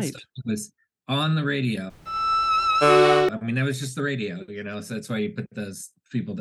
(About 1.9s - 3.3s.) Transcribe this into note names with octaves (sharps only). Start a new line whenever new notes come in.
E6
D3 F#4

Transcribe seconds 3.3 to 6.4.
I mean, that was just the radio, you know. So that's why you put those people.